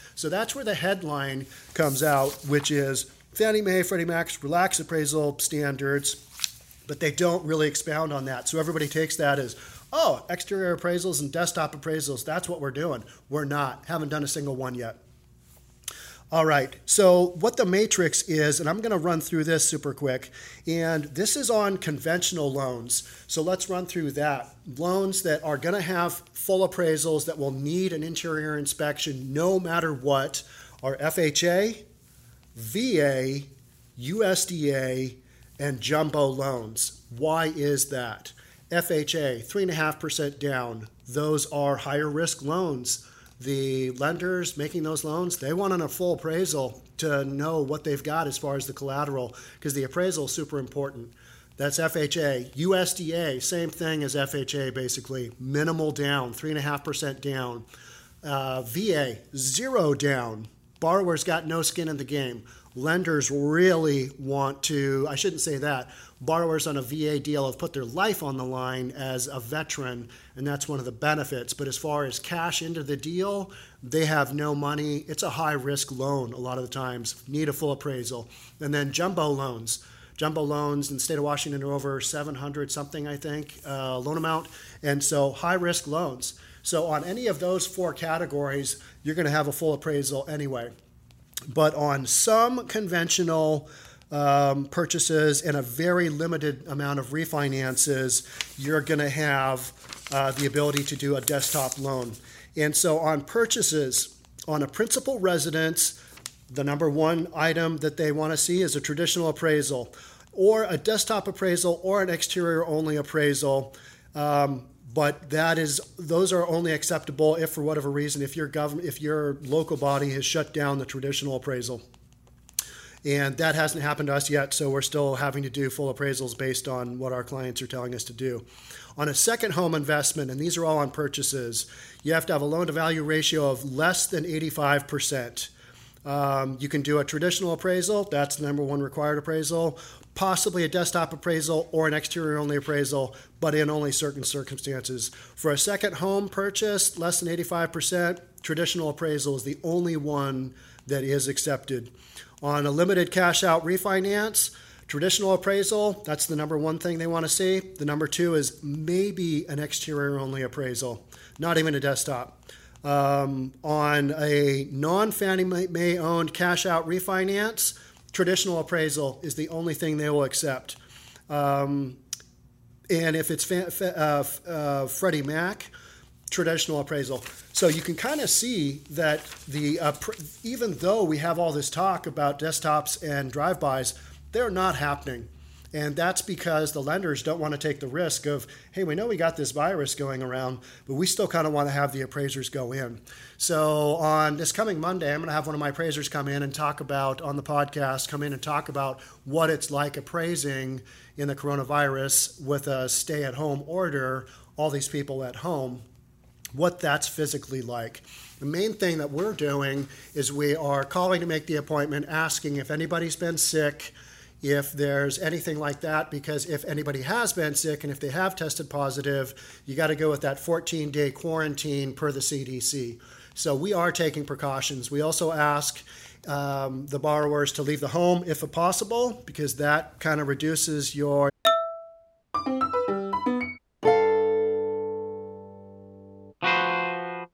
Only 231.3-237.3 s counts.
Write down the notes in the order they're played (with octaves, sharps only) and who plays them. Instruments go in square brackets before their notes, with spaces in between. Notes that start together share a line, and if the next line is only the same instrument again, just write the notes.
[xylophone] E5 E6
[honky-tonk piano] D6
C4
E6
B4
G3
B5
B3
C#7
[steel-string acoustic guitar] G2 A4 F5
[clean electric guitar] F3 F#4 B4 C5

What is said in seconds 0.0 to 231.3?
So that's where the headline comes out, which is Fannie Mae, Freddie Mac's relaxed appraisal standards but they don't really expound on that. So everybody takes that as, oh, exterior appraisals and desktop appraisals, that's what we're doing. We're not. Haven't done a single one yet. All right, so what the matrix is, and I'm going to run through this super quick, and this is on conventional loans. So let's run through that. Loans that are going to have full appraisals that will need an interior inspection no matter what are FHA, VA, USDA, and jumbo loans. Why is that? FHA, 3.5% down. Those are higher risk loans. The lenders making those loans, they want a full appraisal to know what they've got as far as the collateral because the appraisal is super important. That's FHA. USDA, same thing as FHA basically. Minimal down, 3.5% down. Uh, VA, zero down. Borrowers got no skin in the game lenders really want to, I shouldn't say that, borrowers on a VA deal have put their life on the line as a veteran, and that's one of the benefits. But as far as cash into the deal, they have no money. It's a high risk loan a lot of the times, need a full appraisal. And then jumbo loans. Jumbo loans in the state of Washington are over 700 something, I think, uh, loan amount. And so high risk loans. So on any of those four categories, you're going to have a full appraisal anyway but on some conventional um, purchases and a very limited amount of refinances, you're going to have uh, the ability to do a desktop loan. And so on purchases, on a principal residence, the number one item that they want to see is a traditional appraisal or a desktop appraisal or an exterior only appraisal. Um, but that is those are only acceptable if for whatever reason if your government if your local body has shut down the traditional appraisal. And that hasn't happened to us yet so we're still having to do full appraisals based on what our clients are telling us to do. On a second home investment and these are all on purchases you have to have a loan to value ratio of less than 85% um, you can do a traditional appraisal, that's the number one required appraisal, possibly a desktop appraisal or an exterior only appraisal, but in only certain circumstances. For a second home purchase, less than 85%, traditional appraisal is the only one that is accepted. On a limited cash out refinance, traditional appraisal, that's the number one thing they want to see. The number two is maybe an exterior only appraisal, not even a desktop. Um, on a non Fannie Mae owned cash out refinance, traditional appraisal is the only thing they will accept. Um, and if it's uh, uh, Freddie Mac, traditional appraisal. So you can kind of see that the uh, pr- even though we have all this talk about desktops and drive-bys, they're not happening. And that's because the lenders don't want to take the risk of, hey, we know we got this virus going around, but we still kind of want to have the appraisers go in. So on this coming Monday, I'm going to have one of my appraisers come in and talk about on the podcast, come in and talk about what it's like appraising in the coronavirus with a stay at home order, all these people at home, what that's physically like. The main thing that we're doing is we are calling to make the appointment, asking if anybody's been sick if there's anything like that, because if anybody has been sick and if they have tested positive, you got to go with that 14 day quarantine per the CDC. So we are taking precautions. We also ask um, the borrowers to leave the home if possible, because that kind of reduces your